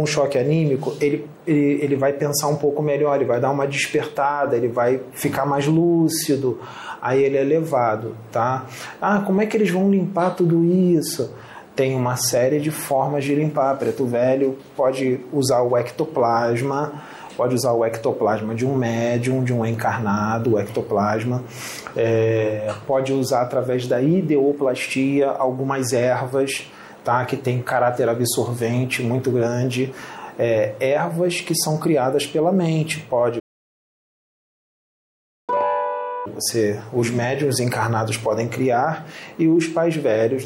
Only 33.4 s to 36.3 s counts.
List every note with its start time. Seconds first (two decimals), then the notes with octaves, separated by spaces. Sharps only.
35.49 B4
35.53 D5
35.57 A5
35.60 G#5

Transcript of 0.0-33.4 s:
o choque anímico ele, ele, ele vai pensar um pouco melhor ele vai dar uma despertada ele vai ficar mais lúcido aí ele é levado tá? Ah como é que eles vão limpar tudo isso? Tem uma série de formas de limpar. Preto velho pode usar o ectoplasma pode usar o ectoplasma de um médium, de um encarnado, o ectoplasma, é, pode usar através da ideoplastia algumas ervas, tá, que tem caráter absorvente muito grande, é, ervas que são criadas pela mente. Pode